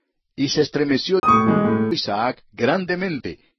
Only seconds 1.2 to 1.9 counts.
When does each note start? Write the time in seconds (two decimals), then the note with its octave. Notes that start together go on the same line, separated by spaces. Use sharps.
1.23 D#6
1.28 A2 C#6
1.46 E3 G#3
1.64 A2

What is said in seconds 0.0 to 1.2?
Y se estremeció